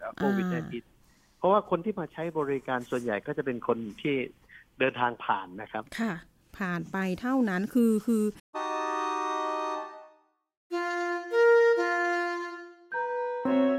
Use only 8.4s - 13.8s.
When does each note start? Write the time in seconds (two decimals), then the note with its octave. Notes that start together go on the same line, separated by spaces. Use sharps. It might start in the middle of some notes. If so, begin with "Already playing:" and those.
8.55 D#4 F#4 G4 D#5 A5 D#6
10.71 F4
11.31 A#4
11.76 F4
12.92 B4 A#5 G6
13.45 C4 F#4 C#5 E5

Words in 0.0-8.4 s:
โควิด -19 เพราะว่าคนที่มาใช้บริการส่วนใหญ่ก็จะเป็นคนที่ เดินทางผ่านนะครับ ค่ะผ่านไปเท่านั้นคือคือ